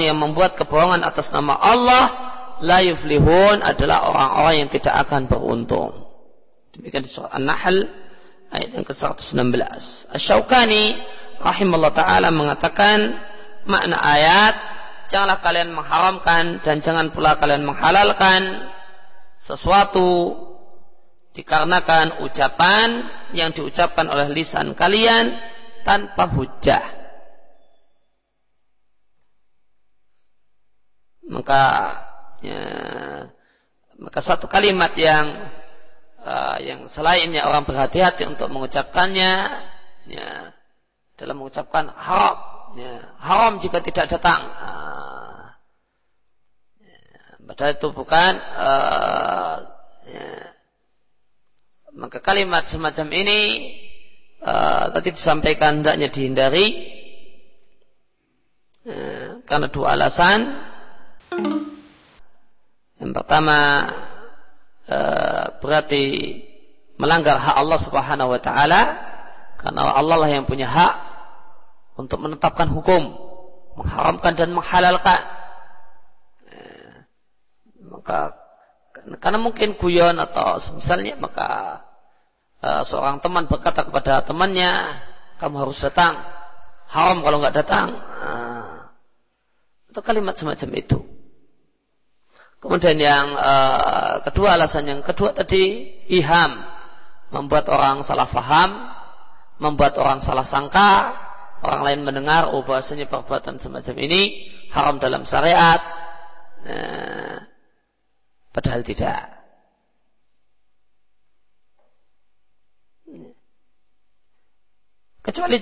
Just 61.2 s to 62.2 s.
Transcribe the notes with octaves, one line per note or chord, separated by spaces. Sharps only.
F4
G#3
D4
D#4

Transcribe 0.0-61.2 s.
yang membuat kebohongan atas nama Allah la yuflihun adalah orang-orang yang tidak akan beruntung. Demikian di surah An-Nahl ayat yang ke-116 Asy-Syaukani rahimallahu taala mengatakan makna ayat janganlah kalian mengharamkan dan jangan pula kalian menghalalkan sesuatu dikarenakan ucapan yang diucapkan oleh lisan kalian tanpa hujah. Maka ya, maka satu kalimat yang uh, yang selainnya orang berhati-hati untuk mengucapkannya ya, dalam mengucapkan haram ya, haram jika tidak datang uh, Padahal itu bukan uh, ya, maka kalimat semacam ini uh, tadi disampaikan hendaknya dihindari uh, karena dua alasan.